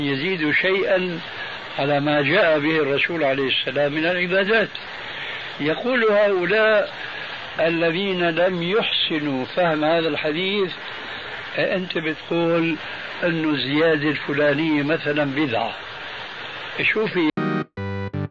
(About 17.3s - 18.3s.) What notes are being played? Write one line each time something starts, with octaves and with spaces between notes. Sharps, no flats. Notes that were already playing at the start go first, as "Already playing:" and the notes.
D#3 F#3 G3 A#3 D#4
G2 B4
G2 D3